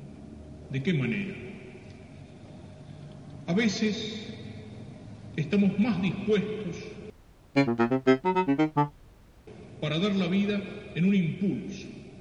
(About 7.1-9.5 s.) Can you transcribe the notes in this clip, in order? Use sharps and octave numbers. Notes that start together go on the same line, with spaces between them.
C#3
A#2
A#2
C3
C3
F#3
F#3
C#3
D#3
D3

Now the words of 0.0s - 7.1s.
¿De qué manera? A veces estamos más dispuestos